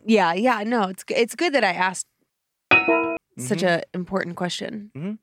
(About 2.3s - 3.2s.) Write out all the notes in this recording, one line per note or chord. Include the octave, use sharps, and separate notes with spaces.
F#5 A#5 E6 D#7
E4 A#4 A#5